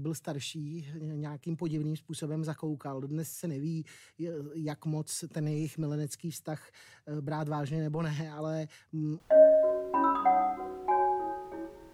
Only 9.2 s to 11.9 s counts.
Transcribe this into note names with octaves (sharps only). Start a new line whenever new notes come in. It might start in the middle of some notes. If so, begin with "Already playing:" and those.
C#4 G#4 C#5 D#5
F#4 B4
C#4 E4 A4 C#5 B5
E6
D#6
D#4 G#4 C#5 F#5
F#4 B4
F#4 C#5 G#5
E4 A4 C#5
E4 G#4 C#5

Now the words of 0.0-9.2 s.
byl starší, nějakým podivným způsobem zakoukal. Dnes se neví, jak moc ten jejich milenecký vztah uh, brát vážně nebo ne, ale um,